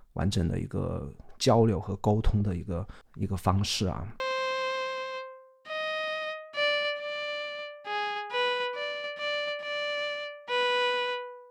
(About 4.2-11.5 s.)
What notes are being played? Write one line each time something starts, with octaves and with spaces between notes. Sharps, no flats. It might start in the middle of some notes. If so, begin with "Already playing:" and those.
Already playing: C5
D#5
D5
D5
G#4
B4
D5
D5
D5
B4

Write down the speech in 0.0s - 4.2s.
完整的一个交流和沟通的一个一个方式啊。